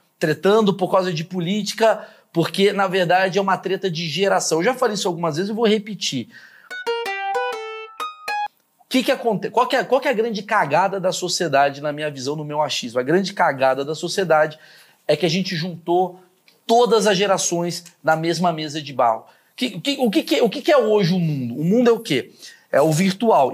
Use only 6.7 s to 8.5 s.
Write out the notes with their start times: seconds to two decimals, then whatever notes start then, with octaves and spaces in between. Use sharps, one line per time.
6.71 F#5
6.87 A#4
7.06 G4
7.35 B4
7.53 A4
8.00 D#6
8.28 G#5